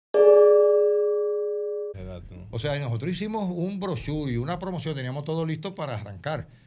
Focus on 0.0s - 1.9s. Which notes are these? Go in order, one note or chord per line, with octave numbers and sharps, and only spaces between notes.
G#4 D5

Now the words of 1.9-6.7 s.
ese dato, ¿no? o sea, nosotros hicimos un brochure y una promoción, teníamos todo listo para arrancar.